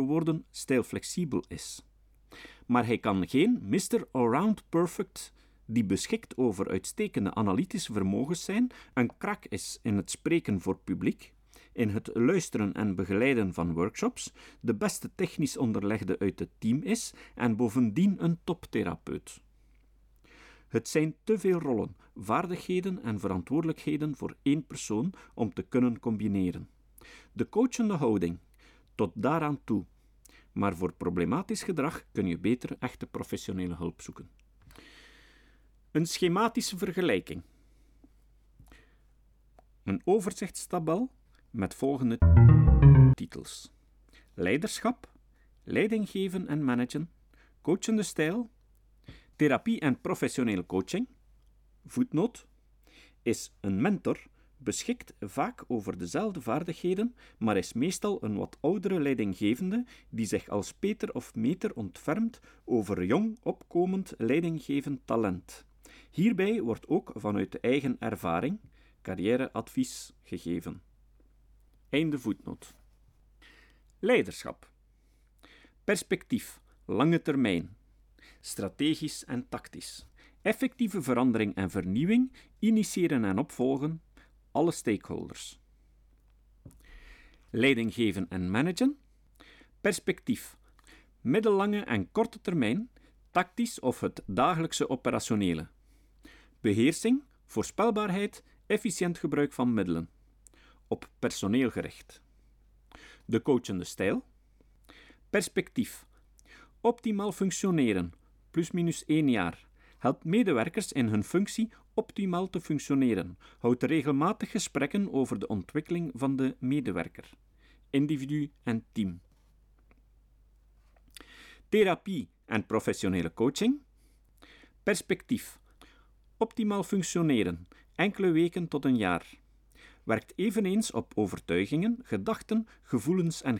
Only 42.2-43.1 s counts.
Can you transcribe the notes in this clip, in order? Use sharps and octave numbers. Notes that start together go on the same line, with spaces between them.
E2
A#2
D#3
C2
C#3
C3